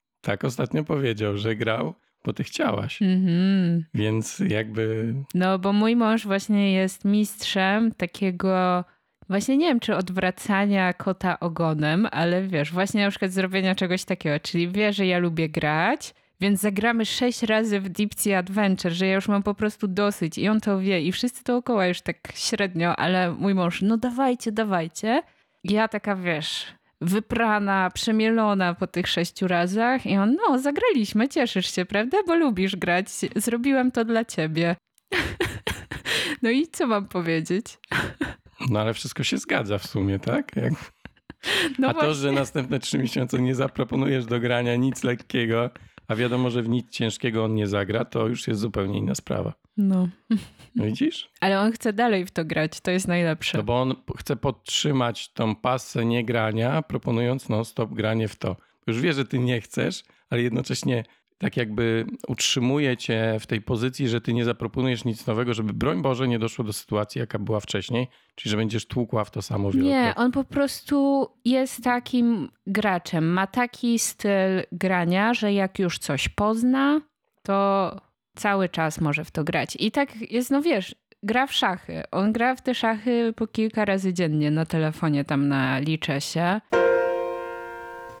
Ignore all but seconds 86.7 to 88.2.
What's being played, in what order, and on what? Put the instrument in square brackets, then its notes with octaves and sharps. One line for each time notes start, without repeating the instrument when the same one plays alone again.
[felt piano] F4 A#4 C5